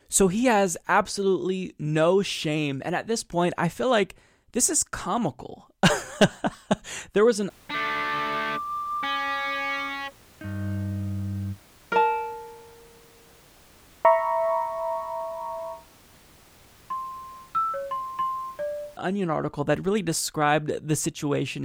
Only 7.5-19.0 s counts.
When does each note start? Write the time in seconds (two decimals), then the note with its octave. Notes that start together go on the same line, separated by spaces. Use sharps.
7.70 A3 D4 D6
9.04 C#4
10.41 G2 D#4
11.92 A#4 A5
14.05 E5 A#5 B5 C#6
16.90 C6
17.55 E6
17.74 C#5
17.91 C6
18.19 C6
18.59 D5